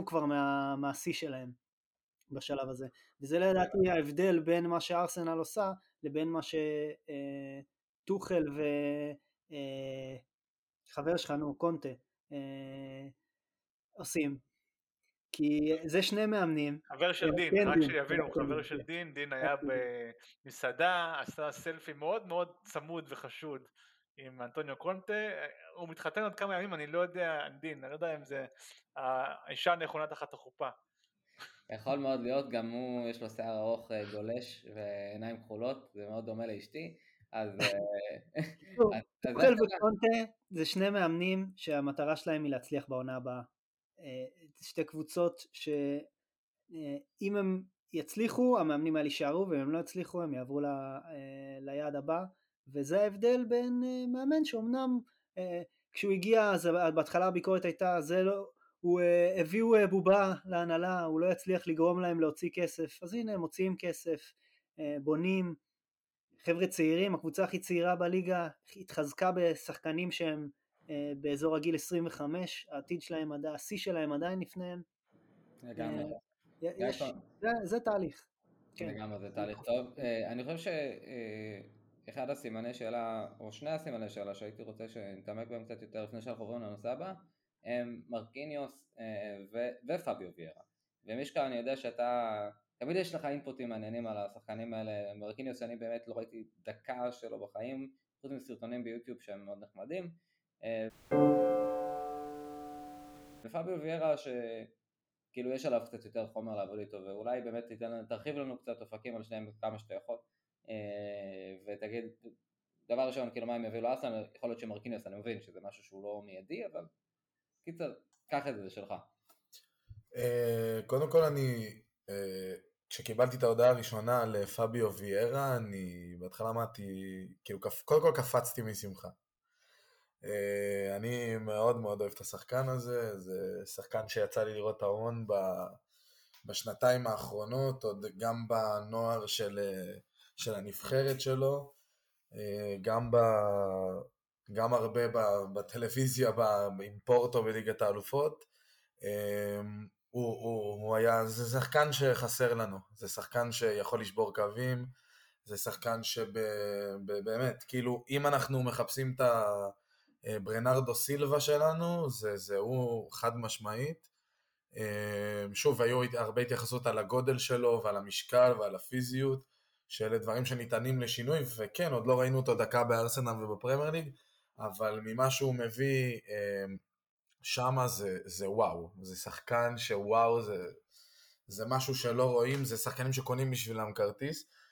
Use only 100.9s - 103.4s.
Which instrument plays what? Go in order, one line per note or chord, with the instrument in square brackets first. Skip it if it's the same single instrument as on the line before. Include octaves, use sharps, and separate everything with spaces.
[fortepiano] D3 C5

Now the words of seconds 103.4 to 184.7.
ופביו ויירה שכאילו יש עליו קצת יותר חומר לעבוד איתו ואולי באמת תיתן, תרחיב לנו קצת אופקים על שניהם כמה שאתה יכול אה, ותגיד דבר ראשון כאילו מה הם יביאו לארסנל יכול להיות שמרקיניוס אני מבין שזה משהו שהוא לא מיידי אבל קיצר קח את זה, זה שלך. אה, קודם כל אני כשקיבלתי את ההודעה הראשונה לפביו ויירה אני בהתחלה אמרתי כאילו קודם כל קפצתי משמחה אה, אני מאוד מאוד אוהב את השחקן הזה, זה שחקן שיצא לי לראות ההון בשנתיים האחרונות, עוד גם בנוער של, של הנבחרת שלו, אה, גם, ב, גם הרבה בטלוויזיה עם פורטו בליגת האלופות. הוא, הוא, הוא היה, זה שחקן שחסר לנו, זה שחקן שיכול לשבור קווים, זה שחקן שבאמת, כאילו, אם אנחנו מחפשים את ה... אה, סילבה שלנו, זה, זה הוא חד משמעית. אה, שוב, היו הרבה התייחסות על הגודל שלו ועל המשקל ועל הפיזיות, שאלה דברים שניתנים לשינוי, וכן, עוד לא ראינו אותו דקה בארסנל ובפרמייר ליג, אבל ממה שהוא מביא אה, שמה זה, זה וואו, זה שחקן שוואו, זה, זה משהו שלא רואים, זה שחקנים שקונים בשבילם כרטיס.